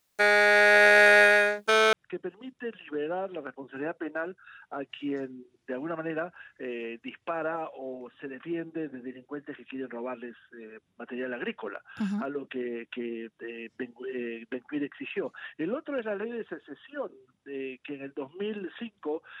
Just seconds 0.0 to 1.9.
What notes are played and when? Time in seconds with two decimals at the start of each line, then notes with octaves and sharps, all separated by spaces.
0.20 G#3
1.68 A3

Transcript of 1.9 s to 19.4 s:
que permite liberar la responsabilidad penal a quien de alguna manera eh, dispara o se defiende de delincuentes que quieren robarles eh, material agrícola, a lo que, que eh, ben, exigió. El otro es la ley de secesión, que en el 2005